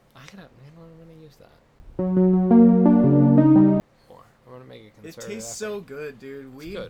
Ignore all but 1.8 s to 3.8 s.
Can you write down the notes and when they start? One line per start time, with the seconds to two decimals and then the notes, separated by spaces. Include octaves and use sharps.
1.99 F#3
2.17 F#3
2.33 F#3
2.51 A#3
2.69 A#3
2.86 D4
3.04 C#3
3.20 C#3
3.38 D#4
3.56 G3